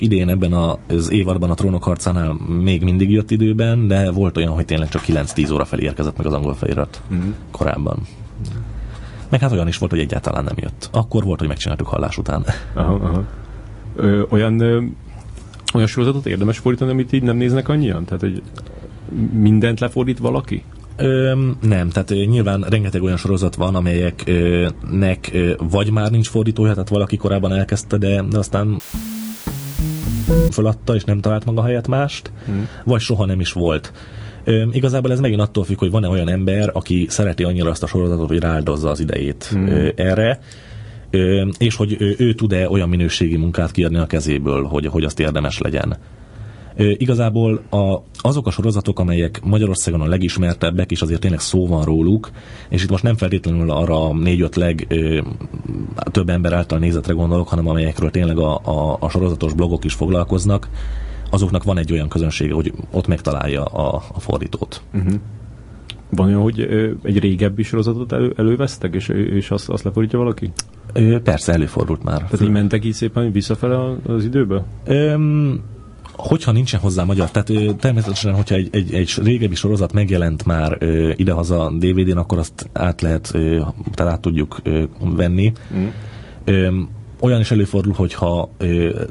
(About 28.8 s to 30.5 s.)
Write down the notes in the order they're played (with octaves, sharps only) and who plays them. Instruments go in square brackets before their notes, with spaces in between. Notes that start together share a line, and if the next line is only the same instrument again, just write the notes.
[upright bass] A3
C#3
D#3
G#1 A#3
[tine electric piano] G1 E3 B4 [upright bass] D2 F3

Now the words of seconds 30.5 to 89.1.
feladta, és nem talált maga helyet mást, hmm. vagy soha nem is volt. Ö, igazából ez megint attól függ, hogy van-e olyan ember, aki szereti annyira azt a sorozatot, hogy ráldozza az idejét hmm. ö, erre, ö, és hogy ő, ő tud-e olyan minőségi munkát kiadni a kezéből, hogy, hogy azt érdemes legyen. Igazából a, azok a sorozatok, amelyek Magyarországon a legismertebbek, és azért tényleg szó van róluk, és itt most nem feltétlenül arra a négy-öt leg ö, több ember által nézetre gondolok, hanem amelyekről tényleg a, a, a sorozatos blogok is foglalkoznak, azoknak van egy olyan közönsége, hogy ott megtalálja a, a fordítót. Uh-huh. Van olyan, hogy ö, egy régebbi sorozatot elő, elővesztek, és, és azt, azt lefordítja valaki? Ö, persze, előfordult már. Tehát így mentek így szépen visszafele az időbe? Öm, hogyha nincsen hozzá magyar, tehát természetesen, hogyha egy, egy, egy régebbi sorozat megjelent már ö, idehaza DVD-n, akkor azt át lehet, ö, tehát át tudjuk ö, venni. Mm. Ö, olyan is előfordul, hogyha ö,